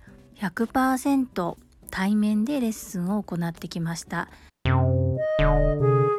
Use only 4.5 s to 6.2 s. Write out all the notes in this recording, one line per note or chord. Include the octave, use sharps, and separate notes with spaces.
F#2 C3
D#5
E1 D3
C3 G#4